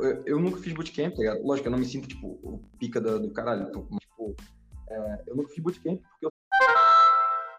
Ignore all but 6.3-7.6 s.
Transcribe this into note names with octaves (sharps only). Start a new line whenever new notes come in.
G5
C5
A#4
E5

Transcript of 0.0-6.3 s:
é, eu, eu, nunca fiz bootcamp, tá ligado? Lógico, eu não me sinto, tipo, o pica do, do caralho. Então, tipo, é, eu nunca fiz bootcamp porque eu